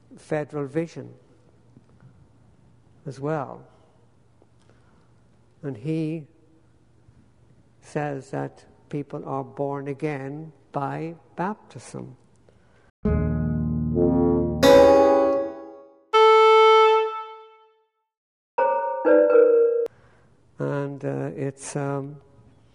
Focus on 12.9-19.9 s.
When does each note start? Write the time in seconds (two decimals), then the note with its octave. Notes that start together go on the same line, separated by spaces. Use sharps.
13.05 A#1 D#2 G#3
13.94 F2
14.63 C#4 E4 G4 G#4 B4 C#5
16.14 A4
18.58 G#4 C5 C#5 A#5
19.05 D#4 B4 C5 D5
19.30 A#4 B4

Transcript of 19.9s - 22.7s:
And uh, it's, um,